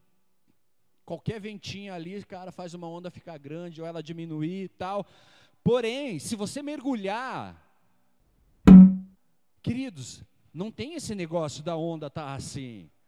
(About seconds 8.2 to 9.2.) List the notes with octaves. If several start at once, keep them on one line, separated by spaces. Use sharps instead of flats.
F#3